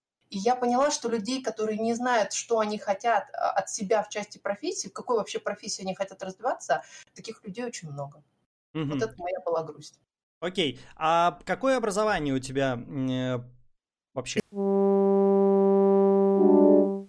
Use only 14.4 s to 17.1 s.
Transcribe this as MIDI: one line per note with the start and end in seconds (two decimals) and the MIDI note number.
14.55 17.00 55
16.38 16.81 56
16.38 16.81 62
16.38 16.81 66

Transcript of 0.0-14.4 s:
И я поняла, что людей, которые не знают, что они хотят а, от себя в части профессии, в какой вообще профессии они хотят развиваться, таких людей очень много. Угу. Вот это моя была грусть. Окей. А какое образование у тебя э, вообще?